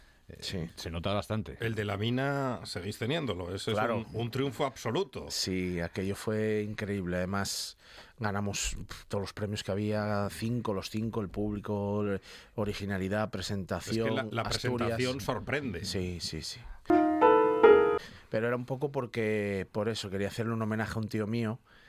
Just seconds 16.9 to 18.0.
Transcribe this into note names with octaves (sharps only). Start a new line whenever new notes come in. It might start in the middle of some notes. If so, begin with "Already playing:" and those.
Already playing: D#4 F4
A4 B4
G#4 A#4